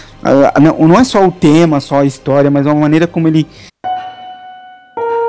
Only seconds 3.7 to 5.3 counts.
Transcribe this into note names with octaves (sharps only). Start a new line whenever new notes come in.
F#5
A#4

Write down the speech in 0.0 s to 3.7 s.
a- a- não, não é só o tema, só a história, mas a maneira como ele.